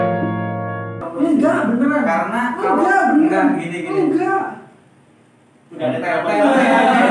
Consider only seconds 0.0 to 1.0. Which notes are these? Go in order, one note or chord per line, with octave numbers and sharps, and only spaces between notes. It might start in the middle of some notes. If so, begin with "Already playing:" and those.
Already playing: A2 F3 A3 A#4 C#5 F5
A2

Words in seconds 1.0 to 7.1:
Enggak, beneran. karena kalau enggak, beneran. enggak gini gini Enggak. Udah ada Tel-